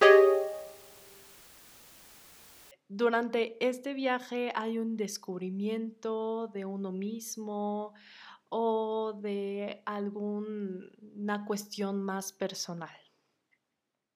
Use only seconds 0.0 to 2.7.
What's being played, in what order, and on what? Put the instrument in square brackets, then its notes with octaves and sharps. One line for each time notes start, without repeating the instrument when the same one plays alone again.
[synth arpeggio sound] G4 G#4 C#5 D#5